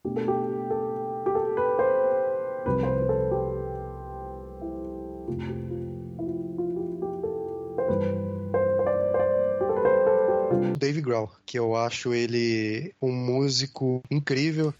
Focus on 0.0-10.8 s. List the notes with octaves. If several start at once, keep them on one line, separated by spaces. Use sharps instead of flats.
B2 A3 D4 G4
A4
G4
A4
G4
A4
B4
C5
C2 C3 F3 C4 B4
C5
B4
B4
A4
G4
E4
F2 C3 F3 A3 F4
G4
F4
E4
F4
F4
G4
F4
G4
A4
C5
G2 E3 G3 B4
C5
C5
D5
C5
D5
G4
A4
B4
C5
A4
G4
C3 G3 D4 F4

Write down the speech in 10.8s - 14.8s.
Dave Grohl, que eu acho ele um músico incrível.